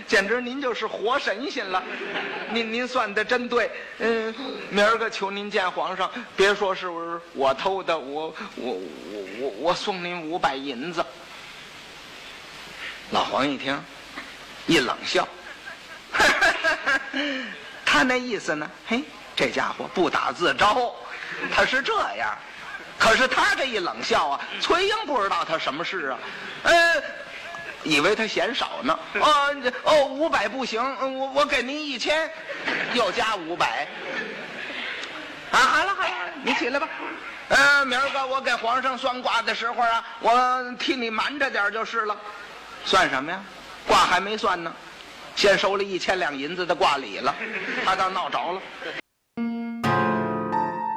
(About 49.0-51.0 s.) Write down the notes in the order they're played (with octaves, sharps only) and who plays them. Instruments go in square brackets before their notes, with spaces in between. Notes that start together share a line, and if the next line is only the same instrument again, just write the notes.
[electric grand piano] A#3
[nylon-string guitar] D2 A2 F#5 [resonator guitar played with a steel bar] C#3 F3 [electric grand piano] D#6
[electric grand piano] A5 A#5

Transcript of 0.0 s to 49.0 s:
简直您就是活神仙了。您您算的真对，嗯，明儿个求您见皇上，别说是我偷的，我我我我我送您五百银子。老黄一听，一冷笑，他那意思呢？嘿，这家伙不打自招，他是这样。可是他这一冷笑啊，崔英不知道他什么事啊，呃，以为他嫌少呢。哦哦，五百不行，我我给您一千，又加五百。啊，好了好了，你起来吧。呃，明儿个我给皇上算卦的时候啊，我替你瞒着点就是了。算什么呀？卦还没算呢，先收了一千两银子的卦礼了，他倒闹着了。